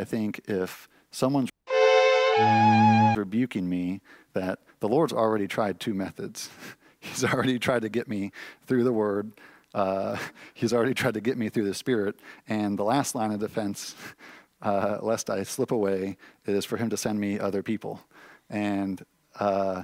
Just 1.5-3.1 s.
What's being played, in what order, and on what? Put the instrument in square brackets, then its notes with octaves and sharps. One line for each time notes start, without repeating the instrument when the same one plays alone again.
[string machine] A4 F#5 [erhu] C5
[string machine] A2 [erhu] G#5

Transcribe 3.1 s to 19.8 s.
rebuking me, that the Lord's already tried two methods. he's already tried to get me through the Word, uh, he's already tried to get me through the Spirit, and the last line of defense, uh, lest I slip away, is for him to send me other people. And uh,